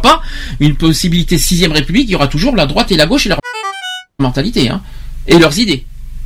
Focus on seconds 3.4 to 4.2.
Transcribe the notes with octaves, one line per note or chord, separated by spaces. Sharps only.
B4
A4
G4
G5
F#5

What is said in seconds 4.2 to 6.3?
mentalité, hein, et leurs idées.